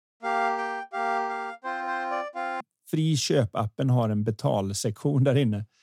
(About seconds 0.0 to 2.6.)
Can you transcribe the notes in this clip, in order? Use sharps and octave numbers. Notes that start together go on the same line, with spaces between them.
A#3 G4 F5
G5
A#3 G4 F5
F5
C4 F4 C5
C5
D5
C4 F4 F5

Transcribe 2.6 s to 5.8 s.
Fri köp-appen har en betalsektion där inne